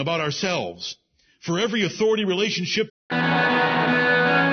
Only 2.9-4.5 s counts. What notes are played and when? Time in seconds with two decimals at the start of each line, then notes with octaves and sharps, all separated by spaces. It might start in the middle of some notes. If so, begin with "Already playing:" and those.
3.11 E2 B3
3.23 C#4
3.31 D#3 B3
3.49 D#3 B3
3.69 E2
3.80 A3
3.88 E2 B3
4.07 E2
4.26 E2 C#4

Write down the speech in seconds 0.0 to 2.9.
about ourselves. For every authority relationship